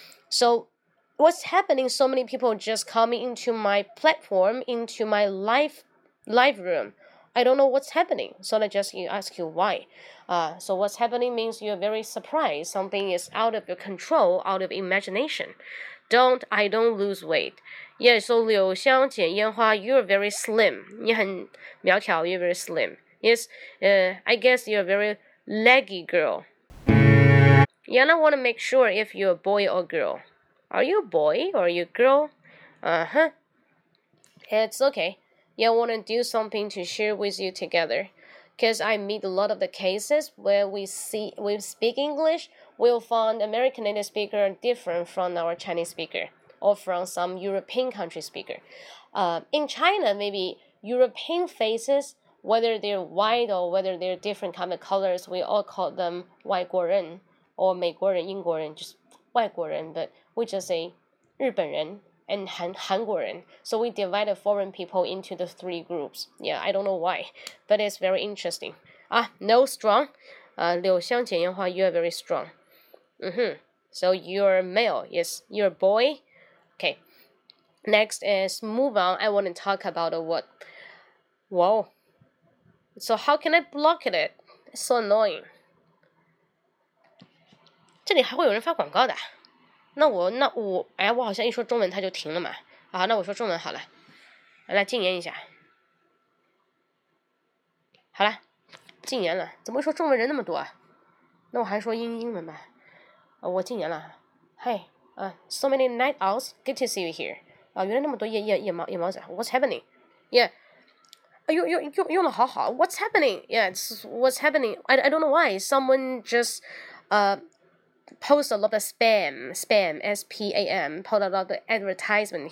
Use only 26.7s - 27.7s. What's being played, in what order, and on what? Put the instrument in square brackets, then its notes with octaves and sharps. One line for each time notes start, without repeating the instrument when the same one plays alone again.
[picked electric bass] A2 [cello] C#3